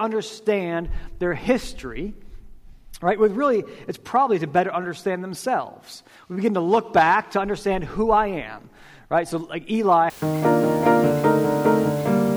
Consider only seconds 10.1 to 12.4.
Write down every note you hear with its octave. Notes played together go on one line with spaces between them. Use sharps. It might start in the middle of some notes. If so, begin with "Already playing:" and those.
D#3
A#3 D4 F4 A#4
D#3
A#3 D4 F4 A#4
D3
A3 D#4 A#4
D3
A3 D#4 A#4
D3
G3 A#3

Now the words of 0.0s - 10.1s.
understand their history. Right? With really, it's probably to better understand themselves. We begin to look back to understand who I am right? So, like Eli